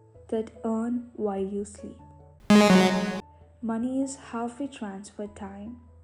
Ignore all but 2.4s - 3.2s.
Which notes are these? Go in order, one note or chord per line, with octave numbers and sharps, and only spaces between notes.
G#3
F#3